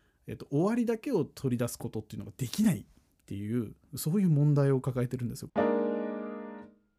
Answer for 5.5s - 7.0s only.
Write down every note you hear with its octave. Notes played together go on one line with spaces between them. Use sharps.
G#3 A#3 D4 D#4 A#4